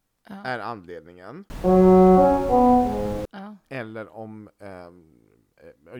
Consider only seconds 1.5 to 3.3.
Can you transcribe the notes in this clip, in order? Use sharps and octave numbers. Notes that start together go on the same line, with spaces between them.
F#3
C#4
B3
G#2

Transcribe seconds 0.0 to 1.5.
Ja. är anledningen,